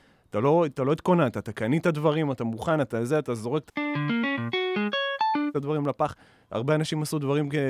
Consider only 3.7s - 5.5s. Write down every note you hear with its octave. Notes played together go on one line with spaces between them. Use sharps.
D4
D3
A#3
C#4
A#2
F#4
G#3
C#5
A5
D4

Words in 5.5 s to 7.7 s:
הדברים לפח. הרבה אנשים עשו דברים,